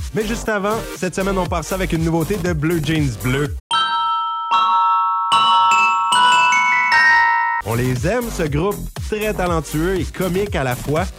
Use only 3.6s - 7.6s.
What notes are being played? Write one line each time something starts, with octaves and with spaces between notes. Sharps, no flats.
A#5 E6 G6 G7
A#5 C#6 E6
A#5 C#6 E6 F#7
E7
B5 F#6 F#7
E7
C#7
B6
A#5 E6 G6 A#6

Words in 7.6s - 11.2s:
On les aime, ce groupe très talentueux et comique à la fois.